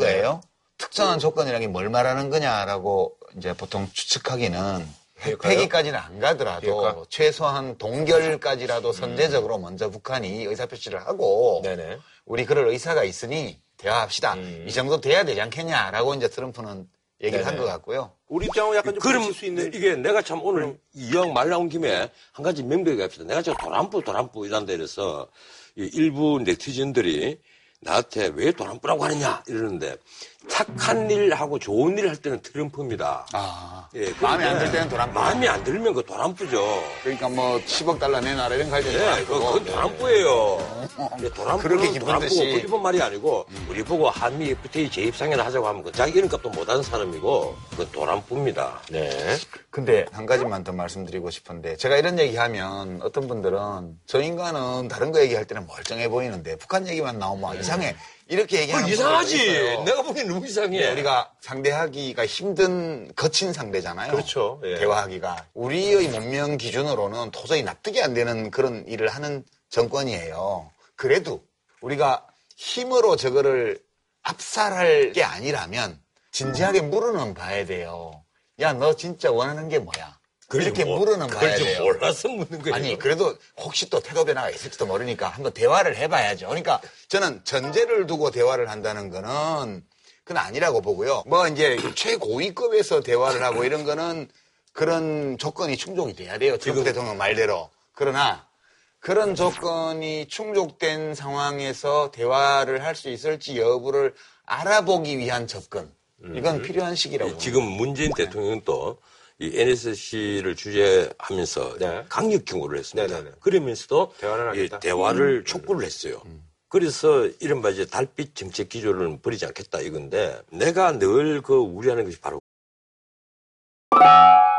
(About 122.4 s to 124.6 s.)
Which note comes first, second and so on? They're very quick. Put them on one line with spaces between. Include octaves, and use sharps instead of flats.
D6 E6 F#5 G#5